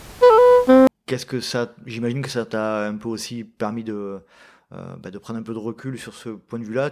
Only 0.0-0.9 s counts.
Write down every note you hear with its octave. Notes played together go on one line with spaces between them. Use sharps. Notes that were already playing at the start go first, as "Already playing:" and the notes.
B4
A4
B4
C4